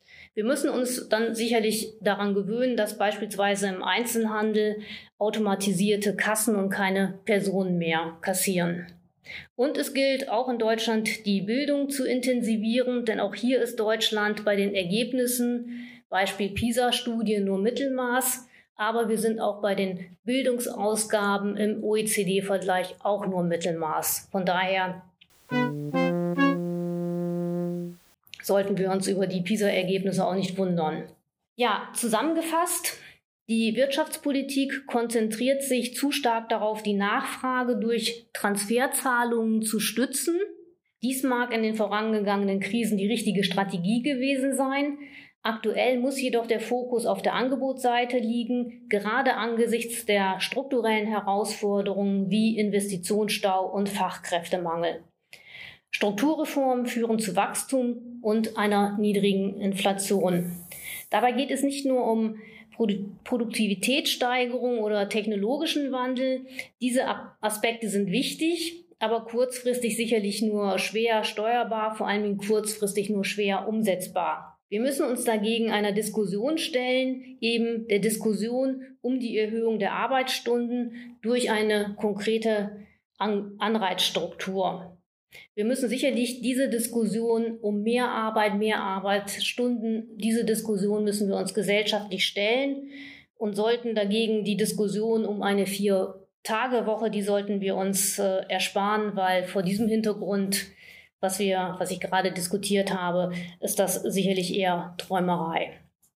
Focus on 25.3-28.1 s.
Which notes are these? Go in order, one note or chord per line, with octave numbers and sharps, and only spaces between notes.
D3 B3 B4
F3 C4 C5
F3 C#4 C#5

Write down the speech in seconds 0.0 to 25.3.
Wir müssen uns dann sicherlich daran gewöhnen, dass beispielsweise im Einzelhandel automatisierte Kassen und keine Personen mehr kassieren. Und es gilt auch in Deutschland die Bildung zu intensivieren, denn auch hier ist Deutschland bei den Ergebnissen, Beispiel PISA-Studie, nur Mittelmaß aber wir sind auch bei den Bildungsausgaben im OECD-Vergleich auch nur Mittelmaß. Von daher